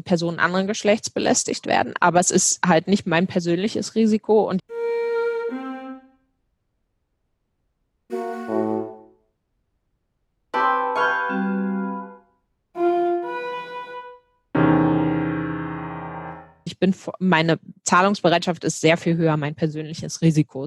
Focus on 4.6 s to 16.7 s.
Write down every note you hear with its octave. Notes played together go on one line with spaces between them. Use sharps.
A#4
C4
A#3 F#4
A2
C4 F#4 G4 B4 A5
B4 F5 G#5 C#6 F6 G6
G3 C4 F#4
F4
B4
E2 C3 D#3 C#4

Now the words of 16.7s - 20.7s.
ich bin, meine Zahlungsbereitschaft ist sehr viel höher, mein persönliches Risiko